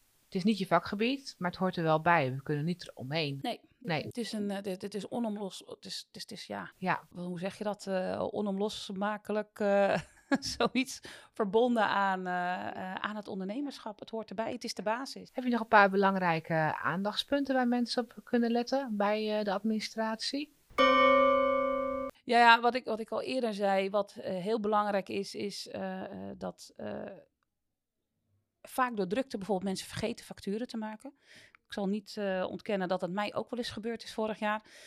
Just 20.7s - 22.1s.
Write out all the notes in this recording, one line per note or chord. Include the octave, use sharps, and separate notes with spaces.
C4 C5 C#5 D6 C#7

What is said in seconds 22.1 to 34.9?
Ja, ja wat, ik, wat ik al eerder zei, wat uh, heel belangrijk is, is uh, uh, dat vaak door drukte bijvoorbeeld mensen vergeten facturen te maken. Ik zal niet ontkennen dat het mij ook wel eens gebeurd is vorig jaar.